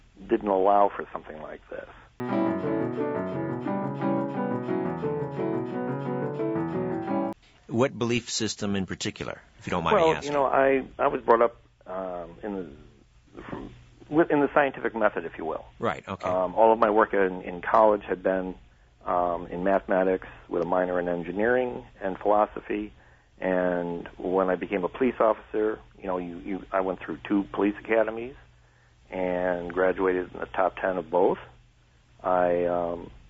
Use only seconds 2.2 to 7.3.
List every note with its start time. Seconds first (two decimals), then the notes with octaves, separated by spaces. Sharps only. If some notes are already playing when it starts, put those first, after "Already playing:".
Already playing: B2
2.29 G3 C#4 E4
2.46 F#2
2.63 D3 A3 C#4 E4
2.80 B2
2.97 A3 D4
3.15 F#2
3.32 C#3 E3
3.49 B2
3.65 G3 D4
3.82 C#3
4.00 E3 G3 C#4
4.17 C#3
4.34 G3 B3
4.51 B2
4.68 F#3 C#4 E4
4.85 E2
5.02 D3 A3
5.19 C#3
5.37 F#3 A3 E4
5.53 B2
5.70 F#3 B3
5.88 C#3
6.05 F#3 B3
6.22 D3
6.39 A3 E4
6.55 E2
6.73 B2 F#3
6.90 A2
7.07 G3 C#4 E4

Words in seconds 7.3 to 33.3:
What belief system in particular, if you don't mind well, me asking? Well, you know, I I was brought up um, in the in the scientific method, if you will. Right. Okay. Um, all of my work in, in college had been um, in mathematics with a minor in engineering and philosophy. And when I became a police officer, you know, you, you I went through two police academies and graduated in the top ten of both. I um,